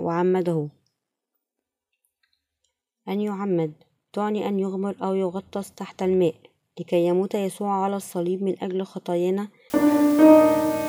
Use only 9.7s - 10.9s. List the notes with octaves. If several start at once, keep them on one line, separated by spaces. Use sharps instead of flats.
D4
D#4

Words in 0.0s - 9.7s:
وعمده. أن يعمد تعني أن يغمر أو يغطس تحت الماء لكي يموت يسوع على الصليب من أجل خطايانا.